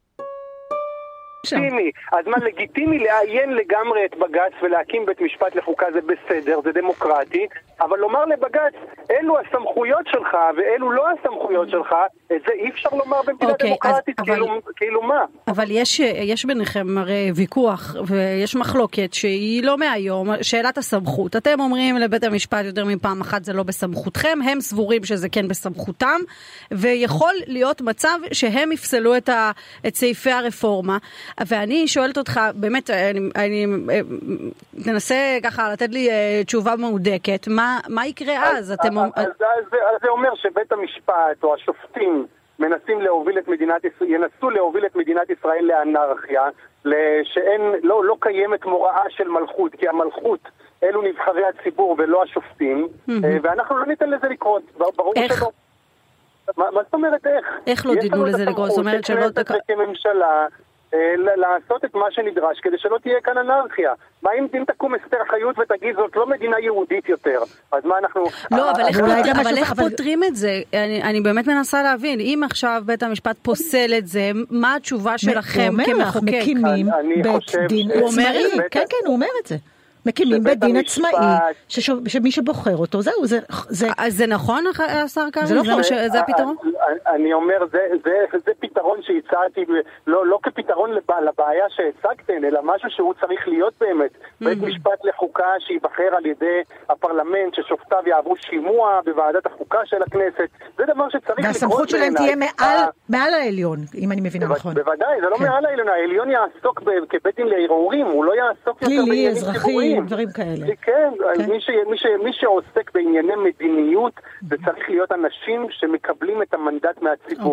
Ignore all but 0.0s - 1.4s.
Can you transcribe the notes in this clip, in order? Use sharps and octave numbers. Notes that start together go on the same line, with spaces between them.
C#5
D5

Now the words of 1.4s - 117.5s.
שם. זה לגיטימי, אז מה, לגיטימי לעיין לגמרי את בג"ץ ולהקים בית משפט לחוקה זה בסדר, זה דמוקרטי, אבל לומר לבג"ץ, אלו הסמכויות שלך ואלו לא הסמכויות שלך, את זה אי אפשר לומר במדינה אוקיי, אז- דמוקרטית, אבל- כאילו, כאילו מה? אבל יש, יש ביניכם הרי ויכוח ויש מחלוקת שהיא לא מהיום, שאלת הסמכות. אתם אומרים לבית המשפט יותר מפעם אחת זה לא בסמכותכם, הם סבורים שזה כן בסמכותם, ויכול להיות מצב שהם יפסלו את, ה, את סעיפי הרפורמה. ואני שואלת אותך, באמת, אני, אני תנסה ככה לתת לי אה, תשובה מהודקת, מה, מה יקרה אז? אתם... אז, אז, אז, אז זה אומר שבית המשפט או השופטים מנסים להוביל את מדינת ישראל, ינסו להוביל את מדינת ישראל לאנרכיה, שאין, לא, לא קיימת מוראה של מלכות, כי המלכות אלו נבחרי הציבור ולא השופטים, אה, ואנחנו לא ניתן לזה לקרות, ברור איך? שלא. מה, מה זאת אומרת איך? איך לא יש תיתנו לנו את לזה לקרות? זאת אומרת שלא... הסמכות ככנסת וכממשלה אה, ל- לעשות את מה שנדרש כדי שלא תהיה כאן אנרכיה. מה אם, אם תקום אסתר חיות ותגיד זאת לא מדינה יהודית יותר? אז מה אנחנו... לא, אבל איך, אולי פות... גם אבל איך פותרים את זה? אני, אני באמת מנסה להבין, אם עכשיו בית המשפט פוסל את זה, מה התשובה שלכם כמחוקק? מקימים בית דין עצמאי. כן, כן, הוא אומר את זה. מקימים בית דין עצמאי, שמי שבוחר אותו, זהו, זה... זה- אז זה נכון, השר קרעי? זה לא ש- זה הפתרון? אני- אני אומר, זה, זה, זה פתרון שהצעתי, לא, לא כפתרון לב, לבעיה שהצגתן, אלא משהו שהוא צריך להיות באמת. בית משפט לחוקה שייבחר על ידי הפרלמנט, ששופטיו יעברו שימוע בוועדת החוקה של הכנסת. זה דבר שצריך לקרות והסמכות שלהם בעיניי. תהיה מעל- ה- מעל העליון, אם אני מבינה בו- נכון. בוודאי, זה לא כן. מעל העליון, העליון יעסוק ב- כבית דין לערעורים, הוא לא יעסוק יותר בעניינים ציבוריים. דברים כאלה. כן, כן. מי, ש, מי, ש, מי שעוסק בענייני מדיניות זה צריך להיות אנשים שמקבלים את המנדט מהציבור,